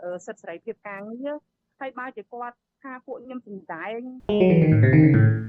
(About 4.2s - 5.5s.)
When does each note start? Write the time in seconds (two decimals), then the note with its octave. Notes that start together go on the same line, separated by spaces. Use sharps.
4.29 G#3
4.40 F#3
4.50 E3
4.62 D#3
4.72 A2
4.83 C3
4.93 D#3
5.03 C#3
5.14 A2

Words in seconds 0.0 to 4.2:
សិទ្ធិសេរីភាពការងារហើយបើជាគាត់ថាពួកខ្ញុំសម្ដែង